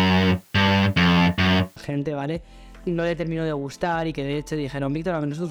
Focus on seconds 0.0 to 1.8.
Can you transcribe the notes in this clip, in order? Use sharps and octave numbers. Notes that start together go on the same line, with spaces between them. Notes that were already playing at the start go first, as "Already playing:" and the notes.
Already playing: F#2
G2
F2
F#2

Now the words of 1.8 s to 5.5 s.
gente, ¿vale? No le terminó de gustar y que de hecho dijeron, Víctor, a nosotros